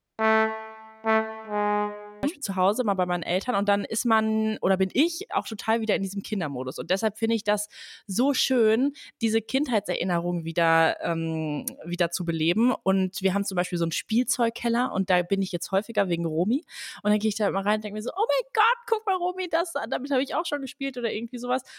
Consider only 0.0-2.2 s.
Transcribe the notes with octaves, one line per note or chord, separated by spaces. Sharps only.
A3
A3
G#3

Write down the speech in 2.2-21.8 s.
Beispiel zu Hause mal bei meinen Eltern und dann ist man oder bin ich auch total wieder in diesem Kindermodus. Und deshalb finde ich das so schön, diese Kindheitserinnerungen wieder, ähm, wieder zu beleben. Und wir haben zum Beispiel so einen Spielzeugkeller und da bin ich jetzt häufiger wegen Romy. Und dann gehe ich da immer rein und denke mir so, oh mein Gott, guck mal, Romy, das, damit habe ich auch schon gespielt oder irgendwie sowas.